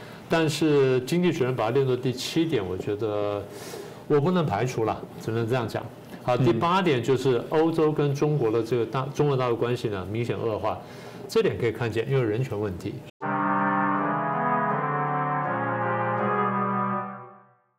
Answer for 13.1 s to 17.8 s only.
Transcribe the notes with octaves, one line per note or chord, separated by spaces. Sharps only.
C3 D#3 G3 D4
D4
C#3 E3 G#3
B3
D3 F#3 C4
C4
A#2 F3 G#3 C#4
G4
B2 G3 G#4